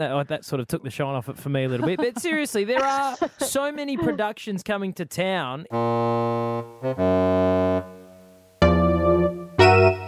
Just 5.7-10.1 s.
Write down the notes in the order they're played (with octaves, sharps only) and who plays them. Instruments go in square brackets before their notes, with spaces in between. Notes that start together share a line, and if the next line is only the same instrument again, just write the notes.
[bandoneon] A#2
C3
F#2
[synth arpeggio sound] E2 F3 D5
G2 F#4 A#4 E5 D#7 E7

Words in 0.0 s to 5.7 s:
That, that sort of took the shine off it for me a little bit. But seriously, there are so many productions coming to town.